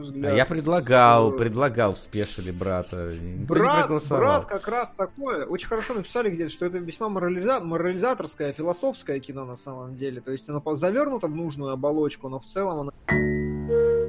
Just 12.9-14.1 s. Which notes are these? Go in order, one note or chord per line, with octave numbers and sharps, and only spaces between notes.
D2 A#6 B6
A#4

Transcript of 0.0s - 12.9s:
А взгляд. я предлагал, Э, предлагал в спешиле брата. Никто Брат, брат как раз такое. Очень хорошо написали где-то, что это весьма морализа- морализаторское, философское кино на самом деле. То есть оно завернуто в нужную оболочку, но в целом оно